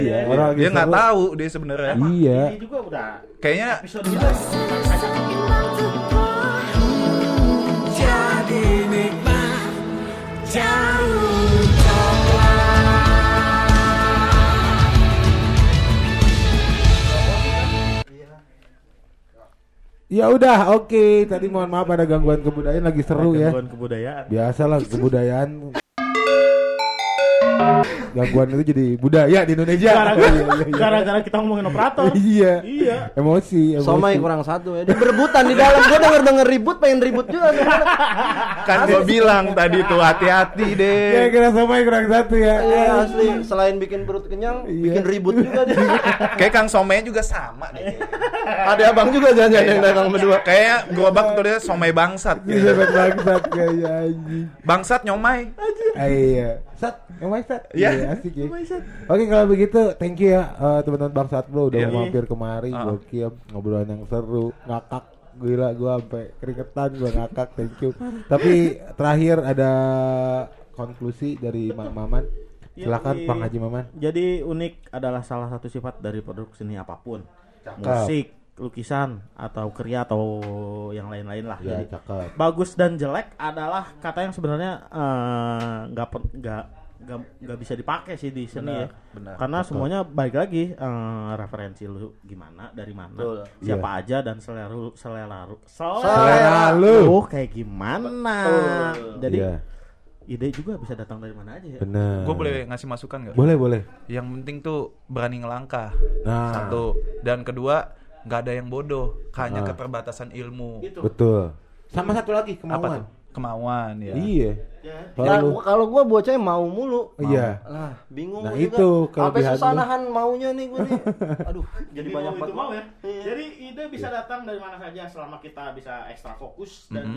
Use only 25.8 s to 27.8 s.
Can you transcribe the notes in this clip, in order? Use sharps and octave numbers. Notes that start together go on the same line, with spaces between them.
C4
A4
C#5
A5
G5
C#5
A#3
D#3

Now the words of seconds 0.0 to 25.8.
Iya, Dia- dia nggak tahu dia sebenarnya. Iya. ini juga udah Kayaknya episode Ya udah, oke. Tadi mohon maaf ada gangguan kebudayaan lagi seru ya. gangguan kebudayaan Biasalah kebudayaan